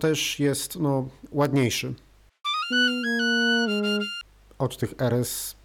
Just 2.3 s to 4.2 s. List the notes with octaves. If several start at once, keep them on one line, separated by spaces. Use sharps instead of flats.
D6
D#6
F6
B3 F#6
F6
A#3 G#6
F#6
G#3 F6
F6
F6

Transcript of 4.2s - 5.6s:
od tych RS